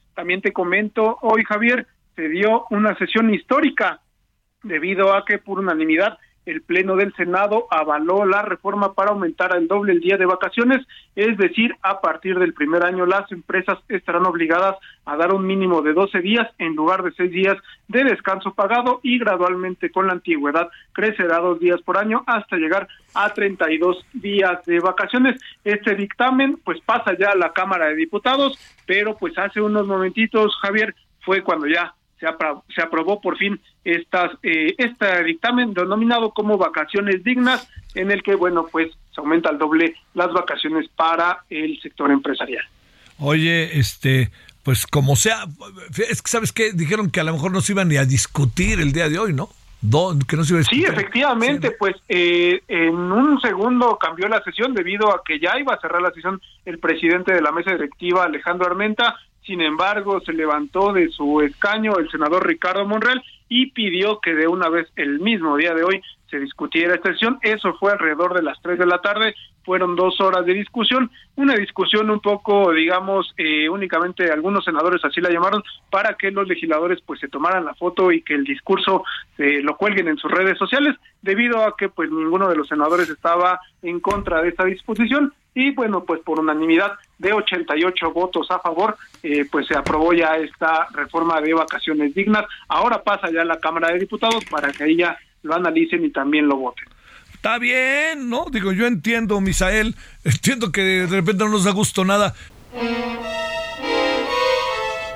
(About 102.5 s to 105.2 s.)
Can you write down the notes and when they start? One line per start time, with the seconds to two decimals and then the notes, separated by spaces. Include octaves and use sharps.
102.73 A#3 B3
103.21 E5 A#5
103.80 C4 D4 E4 G#4 A#4 C5
104.28 B4 C5 D#5 A#5 C#6 C#7
104.71 A4 E5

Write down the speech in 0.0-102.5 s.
También te comento, hoy Javier, se dio una sesión histórica debido a que por unanimidad el Pleno del Senado avaló la reforma para aumentar al doble el día de vacaciones, es decir, a partir del primer año las empresas estarán obligadas a dar un mínimo de 12 días en lugar de 6 días de descanso pagado y gradualmente con la antigüedad crecerá dos días por año hasta llegar a 32 días de vacaciones. Este dictamen pues pasa ya a la Cámara de Diputados, pero pues hace unos momentitos, Javier, fue cuando ya se, apro se aprobó por fin estas, eh, este dictamen denominado como vacaciones dignas, en el que, bueno, pues se aumenta al doble las vacaciones para el sector empresarial. Oye, este, pues como sea, es que sabes qué, dijeron que a lo mejor no se iban ni a discutir el día de hoy, ¿no? Do, que no se iba a sí, efectivamente, sí. pues eh, en un segundo cambió la sesión debido a que ya iba a cerrar la sesión el presidente de la mesa directiva, Alejandro Armenta, sin embargo, se levantó de su escaño el senador Ricardo Monreal y pidió que de una vez el mismo día de hoy se discutiera esta sesión. Eso fue alrededor de las tres de la tarde. Fueron dos horas de discusión, una discusión un poco, digamos, eh, únicamente algunos senadores así la llamaron, para que los legisladores pues se tomaran la foto y que el discurso eh, lo cuelguen en sus redes sociales, debido a que pues ninguno de los senadores estaba en contra de esta disposición y bueno, pues por unanimidad de 88 votos a favor, eh, pues se aprobó ya esta reforma de vacaciones dignas. Ahora pasa ya a la Cámara de Diputados para que ella lo analicen y también lo voten. Está bien, ¿no? Digo, yo entiendo, Misael, entiendo que de repente no nos da gusto nada,